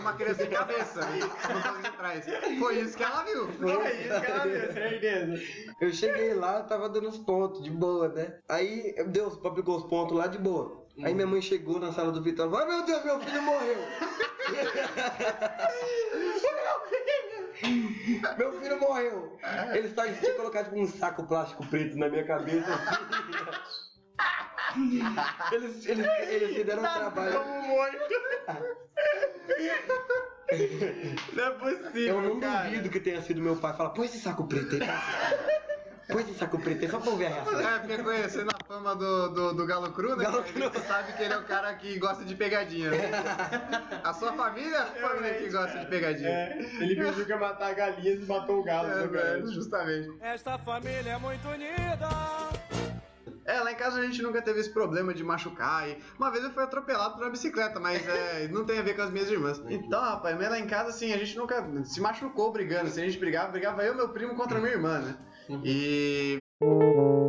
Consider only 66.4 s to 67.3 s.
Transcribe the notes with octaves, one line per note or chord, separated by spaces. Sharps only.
D#3 A4
G#4
A4
C#3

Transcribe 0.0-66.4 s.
uma criança de cabeça no banco de trás. Foi isso que ela viu. Foi isso que ela viu, certeza. Eu cheguei lá, tava dando os pontos, de boa, né? Aí Deus aplicou os pontos lá de boa. Aí minha mãe chegou na sala do Vitor e falou: Ai meu Deus, meu filho morreu! meu filho morreu! Eles eles tinham colocado tipo, um saco plástico preto na minha cabeça. assim. Eles, eles, eles me deram um trabalho. Como morto. Não é possível, Eu não cara. duvido que tenha sido meu pai falar: Põe esse saco preto aí, tá? Põe esse saco preto aí, só pra ver a reação. É, porque conhecendo a fama do, do, do Galo Cru, né? Galo gente sabe que ele é o cara que gosta de pegadinha. né? A sua família é a família que gosta de pegadinha. É, ele fingiu que ia matar galinhas e matou o galo. É, né, cara? velho, justamente. Esta família é muito unida. É, lá em casa a gente nunca teve esse problema de machucar. E uma vez eu fui atropelado por uma bicicleta, mas é, não tem a ver com as minhas irmãs. Então, rapaz, mas lá em casa, assim, a gente nunca se machucou brigando. Se a gente brigava, brigava eu e meu primo contra a minha irmã, né? E...